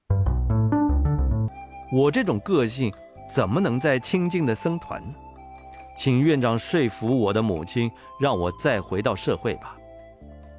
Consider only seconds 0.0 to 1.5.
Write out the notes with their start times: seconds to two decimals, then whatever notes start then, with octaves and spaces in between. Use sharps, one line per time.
0.10 G2
0.26 B1
0.50 A2
0.72 D4
0.89 C#2
1.05 D3
1.18 C2
1.31 A2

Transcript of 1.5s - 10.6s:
我这种个性，怎么能在清净的僧团呢？请院长说服我的母亲，让我再回到社会吧。